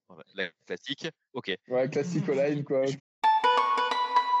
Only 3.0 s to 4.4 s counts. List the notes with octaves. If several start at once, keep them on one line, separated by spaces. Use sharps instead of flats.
A5
B4
C#6
B4
B5
B5